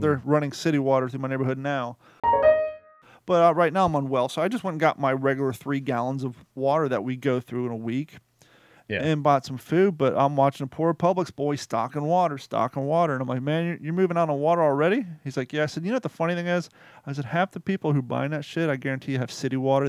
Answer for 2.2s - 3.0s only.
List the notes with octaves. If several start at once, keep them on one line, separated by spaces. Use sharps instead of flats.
A#5
C#5
D#5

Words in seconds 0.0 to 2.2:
They're running city water through my neighborhood now,